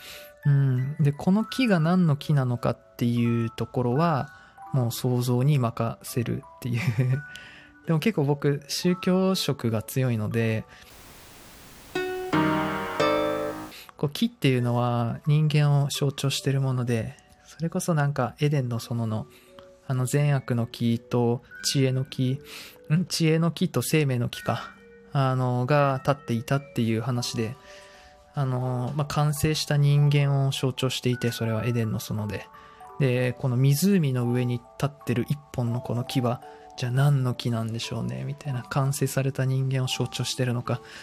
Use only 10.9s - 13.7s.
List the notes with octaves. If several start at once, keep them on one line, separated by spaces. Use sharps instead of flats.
F#4
F#2 D#3 G3 D#4
G#1 D#4 A4 C5 D5